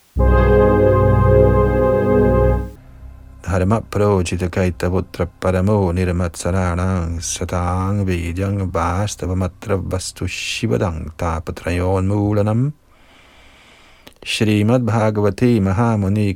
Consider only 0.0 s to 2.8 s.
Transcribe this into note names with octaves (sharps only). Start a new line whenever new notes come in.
B1 G2 B2 G#4 C5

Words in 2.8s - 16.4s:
Harma projita kaita putra paramo nirmatsaranang satang vidyang vastava matra vastu shivadang tapatrayon mulanam Shrimad Bhagavati Mahamuni